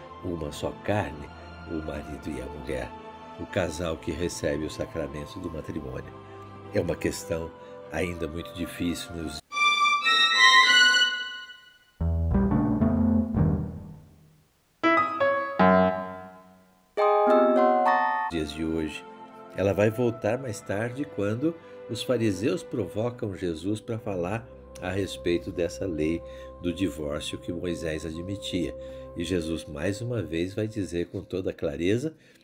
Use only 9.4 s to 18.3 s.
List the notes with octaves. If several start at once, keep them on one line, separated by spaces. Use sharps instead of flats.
D6
E6 A#6
C6 A#6 B6
F#6
E2
A#1 G3
A#1 C#3 A3 D4
F2 A3 B3
E1 G2 D#3
E4
D#6
C#5
F#2
G#4 D#5 G5 G#5 C6 D#6
B3 C4 F4 G4 D#5 E6
C#5 F#5 C6
A5 A#5 C#6 D#6 A6 A#6